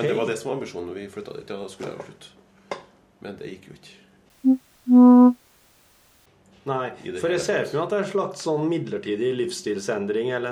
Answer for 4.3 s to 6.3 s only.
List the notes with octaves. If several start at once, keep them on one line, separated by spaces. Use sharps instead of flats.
C4
B3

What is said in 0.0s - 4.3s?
Men det var det som var ambisjonen når vi flytta dit. Ja, da skulle jeg jo slutte. Men det gikk jo ikke.